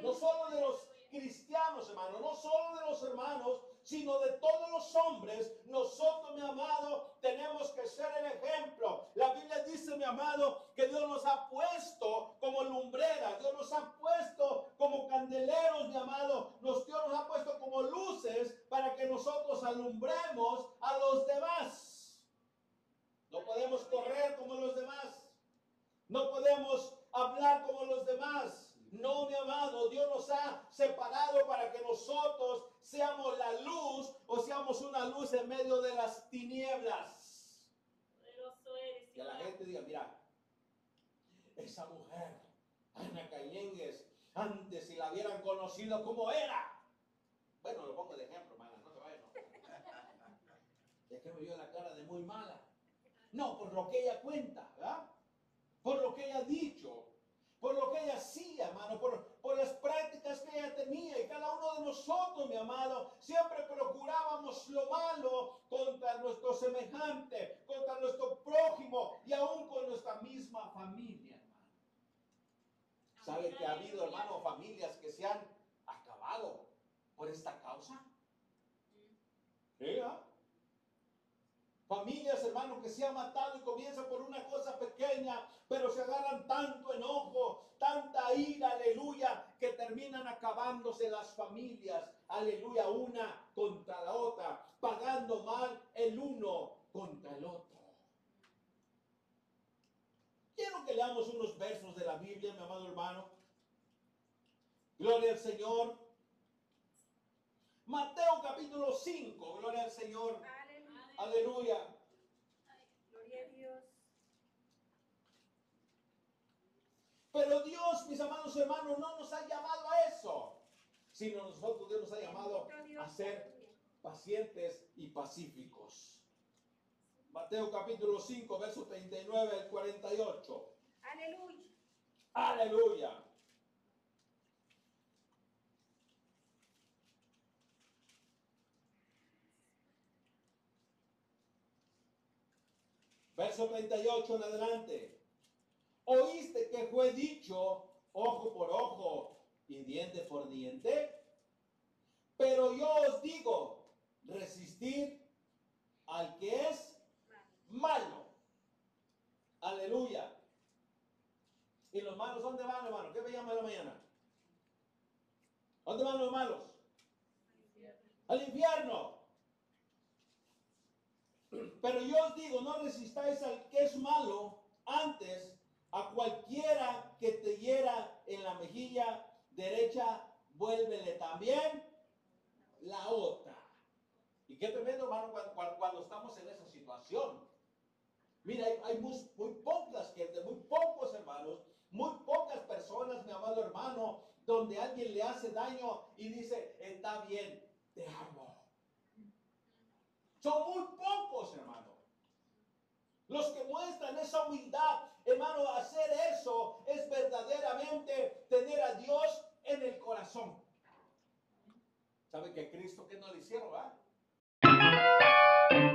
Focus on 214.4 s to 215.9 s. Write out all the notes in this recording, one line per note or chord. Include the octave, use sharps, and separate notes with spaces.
C#3 F4 E6
E3 G#4 G#5
B4 F5
D5 F#5 G#5 C#6 D6
D3 D4 D#4 C5